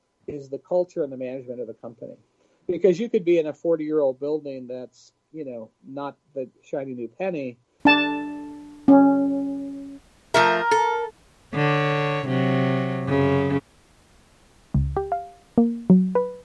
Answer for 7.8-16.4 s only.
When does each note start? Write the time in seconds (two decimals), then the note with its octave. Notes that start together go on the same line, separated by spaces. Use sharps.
7.85 D4 A5
8.88 C#4
10.34 F3 A3 A#4 E5
10.71 A4
11.54 D3 C#5
12.27 C3 F#3
13.07 F#2 C#3
14.74 C#2
14.97 G4
15.12 F5
15.58 A#3
15.90 F#3
16.15 B4